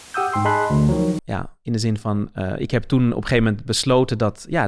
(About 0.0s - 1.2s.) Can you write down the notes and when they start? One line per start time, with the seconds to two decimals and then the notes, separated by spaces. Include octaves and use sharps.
0.14 G4 F#5 D#6 E6 G6
0.32 G#2 G5 C6 E6
0.45 G#4 D#5 A5 B5 C6 F#6
0.70 D2
0.89 D#3 F3 F#3